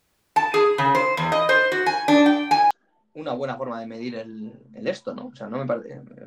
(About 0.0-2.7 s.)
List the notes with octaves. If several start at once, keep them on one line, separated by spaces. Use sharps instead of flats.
A5
G#4
C#3
C5
E2
D#5
C5
F#4
G#5
D4
G5
G#5